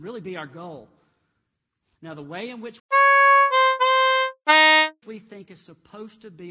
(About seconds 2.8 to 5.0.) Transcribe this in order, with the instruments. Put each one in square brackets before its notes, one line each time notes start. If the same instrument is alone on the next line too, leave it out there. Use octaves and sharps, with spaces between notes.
[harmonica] C#5
C5
C5
D#4